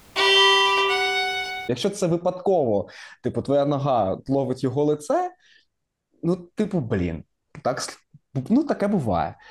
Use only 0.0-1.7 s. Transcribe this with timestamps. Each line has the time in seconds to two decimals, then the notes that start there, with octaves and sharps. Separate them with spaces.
0.16 G4 B5
0.89 F#5